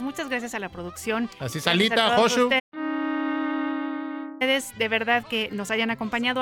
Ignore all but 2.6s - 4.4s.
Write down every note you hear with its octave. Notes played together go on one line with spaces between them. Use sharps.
C#4 D#4